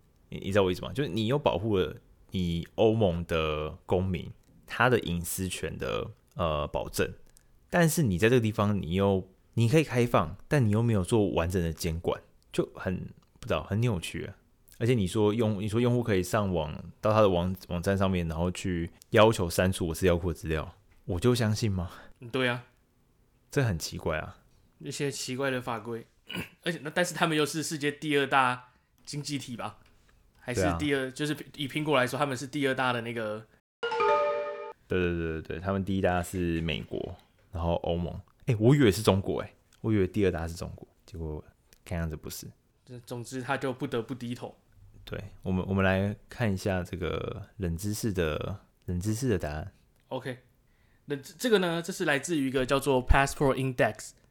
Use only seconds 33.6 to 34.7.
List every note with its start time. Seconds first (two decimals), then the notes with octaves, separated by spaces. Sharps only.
33.83 A#4
33.91 A5
34.00 G#4
34.08 D5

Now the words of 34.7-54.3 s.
对对对对，他们第一大是美国，然后欧盟。哎、欸，我以为是中国，哎，我以为第二大是中国，结果看样子不是。总之，他就不得不低头。对我们，我们来看一下这个冷知识的冷知识的答案。OK，那这个呢，这是来自于一个叫做 Passport Index